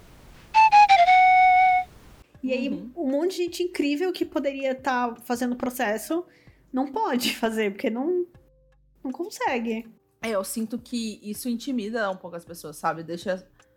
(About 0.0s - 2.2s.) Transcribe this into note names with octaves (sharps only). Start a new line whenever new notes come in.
A5
G#5
G5
F5
F#5